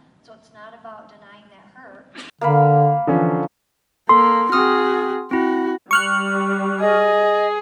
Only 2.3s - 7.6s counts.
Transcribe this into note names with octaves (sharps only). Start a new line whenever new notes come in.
D3 A#3 F5 B5
D3 E3 F3 C#4
A#3 A4 C6
C4 F#4 G#4 D#6 F6
C4 E4 F#4
G3 C#6 F6 F#6
G#4 D#5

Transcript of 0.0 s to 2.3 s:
So it's not about denying that hurt,